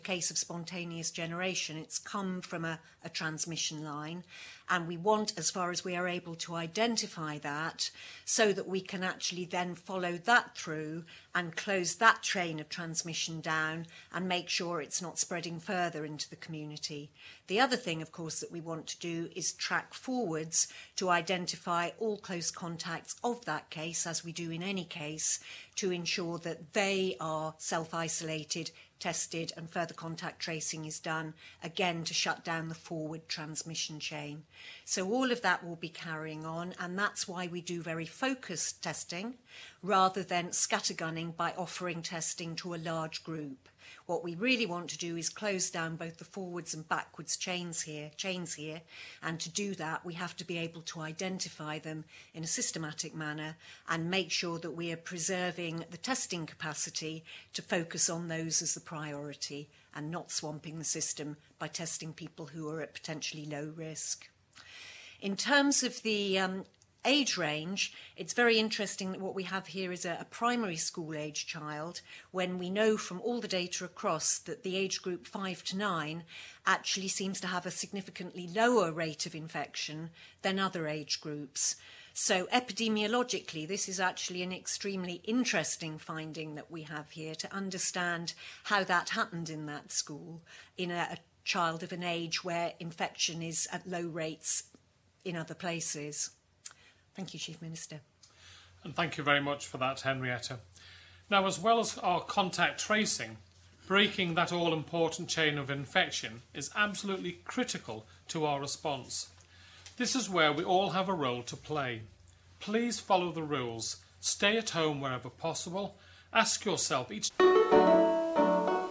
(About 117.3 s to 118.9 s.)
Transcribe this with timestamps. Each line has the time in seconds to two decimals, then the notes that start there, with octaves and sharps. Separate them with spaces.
117.40 F#4
117.55 A4
117.71 F#3 A3 D4 F#4
117.87 E4
118.36 F#3 A3 D4
118.67 F#4